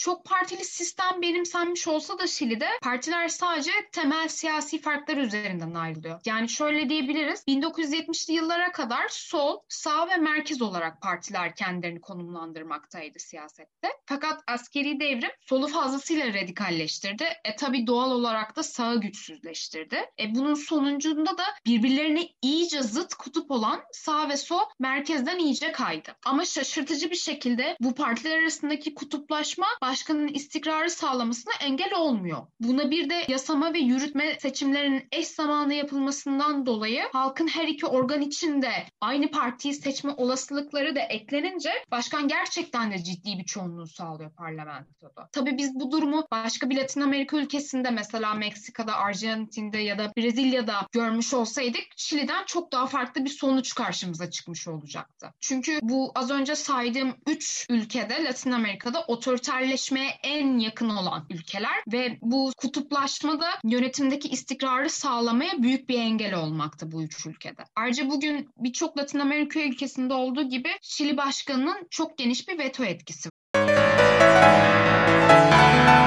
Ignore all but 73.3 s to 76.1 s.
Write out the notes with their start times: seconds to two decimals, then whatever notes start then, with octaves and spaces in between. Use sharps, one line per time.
73.54 G#2 C#5
73.68 D5
73.76 A1 C#5
73.98 A1 B4 D5
74.20 E3 C#5 E5
74.36 F#5
74.42 G#2 E5 G#5
74.64 A1
74.86 A1
75.07 E3
75.22 A5
75.29 D3 E5 G#5
75.51 D2 B5
75.58 F#5 A5
75.73 B3
75.87 F#5 A5